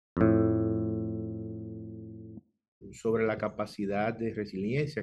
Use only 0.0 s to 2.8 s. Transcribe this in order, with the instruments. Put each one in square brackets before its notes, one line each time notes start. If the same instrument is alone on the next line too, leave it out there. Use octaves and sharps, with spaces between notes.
[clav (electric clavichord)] F2 A2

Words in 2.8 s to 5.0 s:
sobre la capacidad de resiliencia